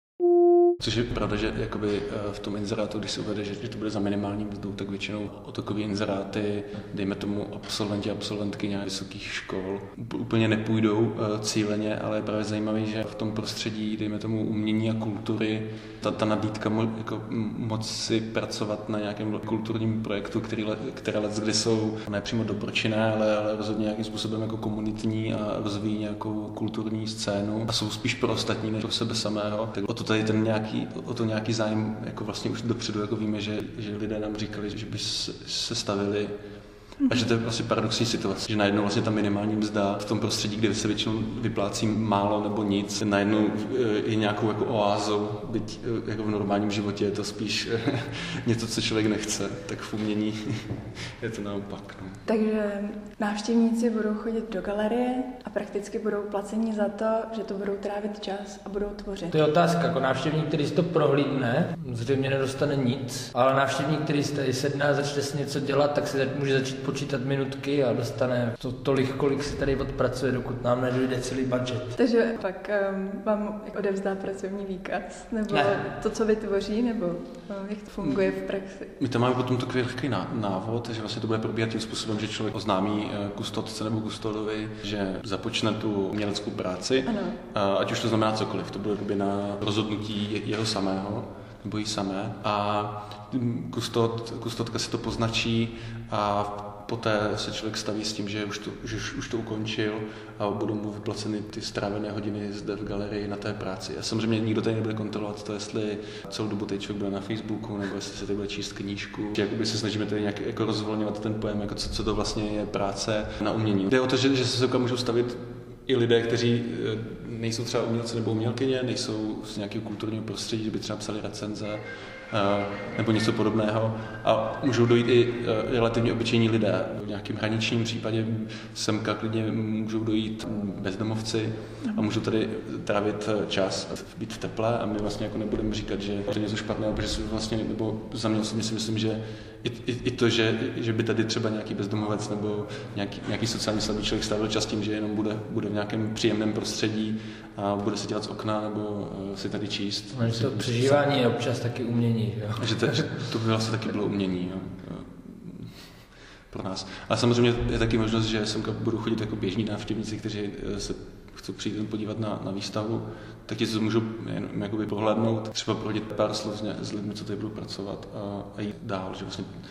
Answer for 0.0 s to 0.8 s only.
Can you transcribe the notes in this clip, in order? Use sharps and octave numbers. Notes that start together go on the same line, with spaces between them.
F4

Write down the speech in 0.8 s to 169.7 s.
Což je pravda, že jakoby eh, v tom inzerátu, když se uvede, že, že to bude za minimální mzdu, tak většinou o takové inzeráty, dejme tomu absolventi a absolventky nějakých vysokých škol, úplně nepůjdou eh, cíleně, ale je právě zajímavé, že v tom prostředí, dejme tomu umění a kultury, ta, ta nabídka mo, jako moc si pracovat na nějakém kulturním projektu, který, které let, kdy jsou nepřímo dobročinné, ale, ale rozhodně nějakým způsobem jako komunitní a rozvíjí nějakou kulturní scénu a jsou spíš pro ostatní než pro sebe samého. Tak o to tady ten nějaký, o to nějaký zájem jako vlastně už dopředu jako víme, že, že lidé nám říkali, že by se stavili a že to je vlastně paradoxní situace, že najednou vlastně ta minimální mzda v tom prostředí, kde se většinou vyplácí málo nebo nic, najednou eh, je nějakou jako oázou, byť eh, jako v normálním životě je to spíš eh, něco, co člověk nechce, tak v umění je to naopak. No. Takže návštěvníci budou chodit do galerie a prakticky budou placeni za to, že to budou trávit čas a budou tvořit. To je otázka, jako návštěvník, který si to prohlídne, zřejmě nedostane nic, ale návštěvník, který se sedne a začne si něco dělat, tak si může začít spočítat minutky a dostane to tolik, kolik si tady odpracuje, dokud nám nedojde celý budget. Takže pak um, vám odevzdá pracovní výkaz, nebo ne. to, co vytvoří, nebo um, jak to funguje v praxi? My tam máme potom takový lehký návod, že vlastně to bude probíhat tím způsobem, že člověk oznámí eh, kustodce nebo kustodovi, že započne tu uměleckou práci, ano. ať už to znamená cokoliv. To bude na rozhodnutí jeho samého nebo jí samé. A kustod, kustodka si to poznačí a poté se člověk staví s tím, že už to, že už to ukončil a budou mu vyplaceny ty strávené hodiny zde v galerii na té práci. A samozřejmě nikdo tady nebude kontrolovat to, jestli celou dobu teď člověk bude na Facebooku nebo jestli se tady bude číst knížku. Jakoby se snažíme tady nějak jako rozvolňovat ten pojem, jako co, co to vlastně je práce na umění. Jde o to, že, že se můžou stavit i lidé, kteří eh, nejsou třeba umělci nebo umělkyně, nejsou z nějakého kulturního prostředí, že by třeba psali recenze nebo něco podobného. A můžou dojít i eh, relativně obyčejní lidé. V nějakém hraničním případě semka klidně můžou dojít bezdomovci a můžou tady trávit čas, být v teple a my vlastně jako nebudeme říkat, že to je něco špatného, protože vlastně, nebo za mě si myslím, že i, i, i to, že, že by tady třeba nějaký bezdomovec nebo nějaký, nějaký sociální slabý člověk strávil čas tím, že jenom bude, bude v nějakém příjemném prostředí a bude se dělat z okna nebo si tady číst. No, to přežívání je občas taky umění. Jo? Že, to, že to by vlastně taky bylo umění. Jo? pro nás. Ale samozřejmě je taky možnost, že sem budu chodit jako běžní návštěvníci, kteří eh, se chcou přijít podívat na, na výstavu, tak ti se můžou jen jakoby prohlédnout, třeba prohodit pár slov s lidmi, co tady budou pracovat a, a jít dál, že vlastně